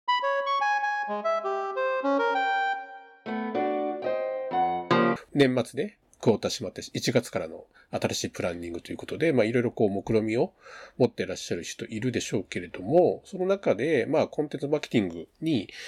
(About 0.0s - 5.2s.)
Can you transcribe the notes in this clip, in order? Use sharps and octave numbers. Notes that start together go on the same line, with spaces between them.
B5
C#5
C#6
G#5
G#5
G#3
E5
G4
C5
C#4
A#4
G5
A3 B3
D4 F#4 D5
C5 D#5 G5
F2 F#5
C#3 F3 A#3 G4